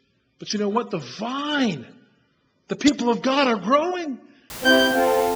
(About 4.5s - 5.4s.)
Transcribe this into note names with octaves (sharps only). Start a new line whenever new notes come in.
C4 E4 G4 G6
C4 F4 A4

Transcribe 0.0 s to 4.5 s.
But you know what? The vine the people of God are growing.